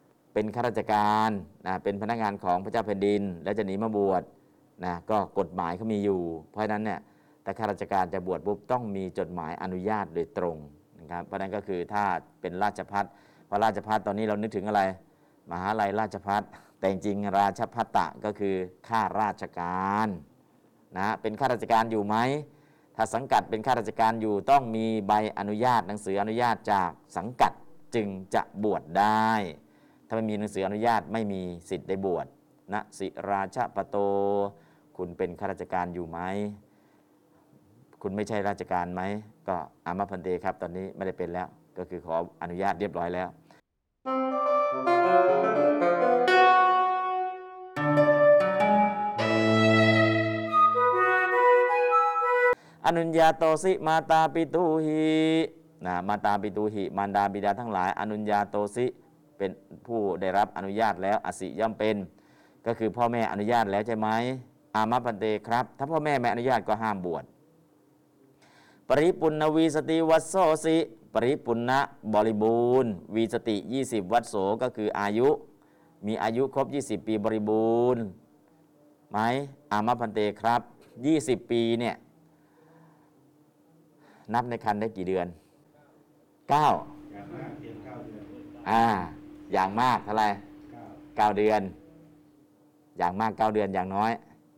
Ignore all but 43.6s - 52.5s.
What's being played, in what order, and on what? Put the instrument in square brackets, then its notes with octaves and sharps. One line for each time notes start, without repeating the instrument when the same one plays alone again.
[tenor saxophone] C4
D5
D5
C3
F4
F#3
C#3
A3
D4
F3
B3
[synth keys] F#4
[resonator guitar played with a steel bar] D3
D5
F#3
G#3
[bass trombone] A2 [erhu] E5
[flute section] D#6
B4
F#4
B4
G#5
E6
B4